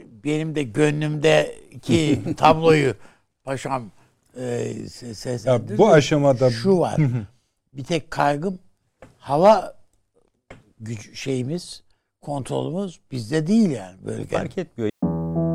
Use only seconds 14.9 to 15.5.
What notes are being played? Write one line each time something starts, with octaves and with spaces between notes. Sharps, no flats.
E2
E3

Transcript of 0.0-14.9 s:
benim de gönlümdeki tabloyu paşam e, se- seslendirdi. Ya bu aşamada şu var. bir tek kaygım hava güç şeyimiz kontrolümüz bizde değil yani böyle. fark etmiyor.